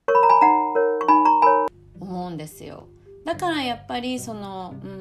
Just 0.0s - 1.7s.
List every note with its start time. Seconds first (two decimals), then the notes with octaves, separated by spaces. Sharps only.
0.08 A#4 C#5 C#6
0.15 B5
0.23 A#5
0.29 G#5 B5
0.41 D#4 F#5 A#5
0.75 A#4 C#5
1.01 C#6
1.08 D#4 G#5 B5
1.25 A#5 C#6
1.42 A#4 C#5 G#5 B5